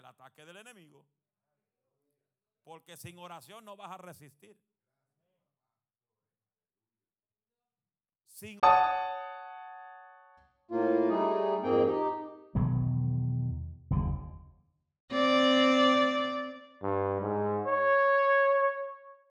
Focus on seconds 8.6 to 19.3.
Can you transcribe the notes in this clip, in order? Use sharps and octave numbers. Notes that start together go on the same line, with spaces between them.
C#5 F#5 A5 D#6
A2 A#3 F4
G3 A3 D#4 G#4
F2 G#2 A#3 C4 G#4 G5
D#4 G4
E2 B2 D#3 F#3
F#1 D#2 D3
C4 D5
G2
G#2
C#5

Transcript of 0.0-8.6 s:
ataque del enemigo. Porque sin oración no vas a resistir. Sin